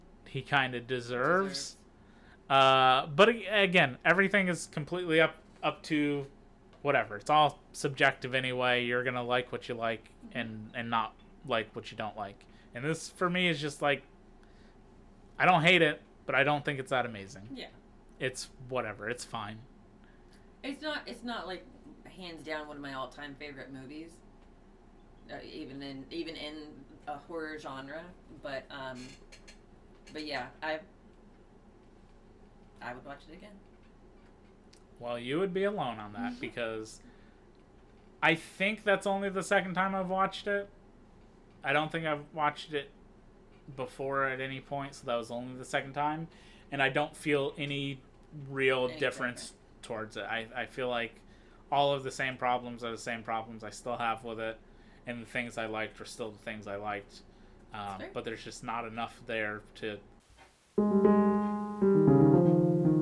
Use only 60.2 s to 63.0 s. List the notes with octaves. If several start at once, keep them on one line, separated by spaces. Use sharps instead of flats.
G#3
G3
G#3
G3
D#3
C#3
D#3
F3
D#3
D#3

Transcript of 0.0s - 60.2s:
he kind of deserves. Deserves. Uh, but again, everything is completely up up to whatever. It's all subjective anyway. You're gonna like what you like and and not like what you don't like. And this for me is just like I don't hate it, but I don't think it's that amazing. Yeah. It's whatever. It's fine. It's not. It's not like hands down one of my all-time favorite movies. Uh, even in even in a horror genre, but um, but yeah, I I would watch it again. Well, you would be alone on that because I think that's only the second time I've watched it. I don't think I've watched it before at any point, so that was only the second time. And I don't feel any real Any difference towards it. I, I feel like all of the same problems are the same problems I still have with it, and the things I liked are still the things I liked. Um, but there's just not enough there to,